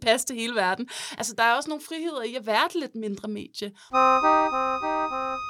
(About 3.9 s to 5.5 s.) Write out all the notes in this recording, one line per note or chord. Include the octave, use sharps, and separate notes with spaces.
C4 D#6
D#4 G4
C4
D#4 G4
C4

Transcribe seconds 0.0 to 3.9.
passe til hele verden. Altså, der er også nogle friheder i at være et lidt mindre medie.